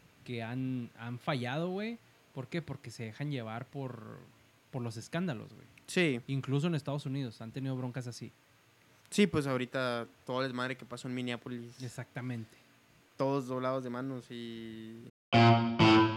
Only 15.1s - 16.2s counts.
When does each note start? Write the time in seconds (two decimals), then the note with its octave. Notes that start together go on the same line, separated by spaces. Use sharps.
15.34 A#2
15.80 A2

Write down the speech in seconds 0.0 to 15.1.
que han, han fallado, güey. ¿Por qué? Porque se dejan llevar por, por los escándalos, güey. Sí, Incluso en Estados Unidos han tenido broncas así. sí, pues ahorita todo el desmadre que pasó en Minneapolis. Exactamente. Todos doblados de manos y...